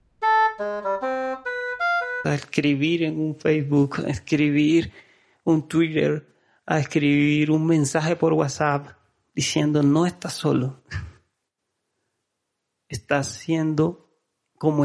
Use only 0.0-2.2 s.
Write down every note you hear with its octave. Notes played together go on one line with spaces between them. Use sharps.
A4
G#3
G3
C4
B4
F5
B4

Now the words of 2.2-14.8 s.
a escribir en un Facebook, a escribir un Twitter, a escribir un mensaje por WhatsApp diciendo no estás solo. Estás siendo como